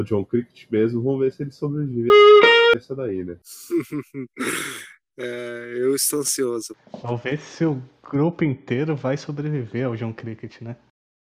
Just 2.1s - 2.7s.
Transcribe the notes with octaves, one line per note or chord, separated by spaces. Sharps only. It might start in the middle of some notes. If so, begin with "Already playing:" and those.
Already playing: G#4
A#4